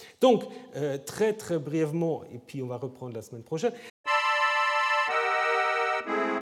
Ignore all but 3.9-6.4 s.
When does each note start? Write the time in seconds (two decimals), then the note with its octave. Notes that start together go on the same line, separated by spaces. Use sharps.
4.06 D5 A5 B5 C6 E6
5.09 G4 A#4 D#5 F#5 E6
6.06 G#3 A3 C4 E4 G#4